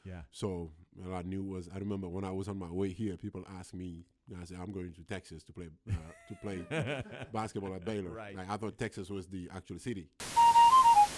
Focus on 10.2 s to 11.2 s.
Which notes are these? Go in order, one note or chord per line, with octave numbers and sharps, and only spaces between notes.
A#5
A#5
C6
A#5
G#5